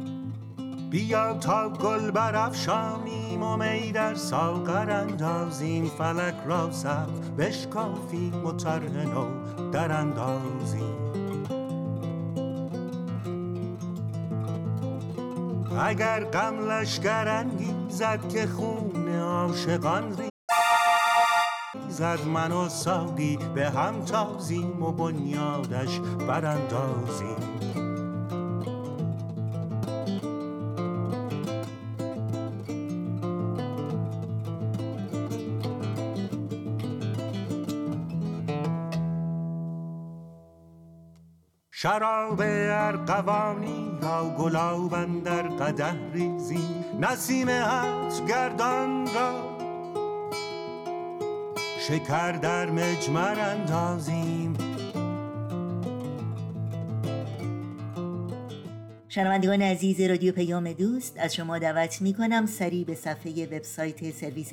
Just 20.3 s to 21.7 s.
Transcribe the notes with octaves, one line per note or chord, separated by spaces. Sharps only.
F5 A5 A#5 D6 D#6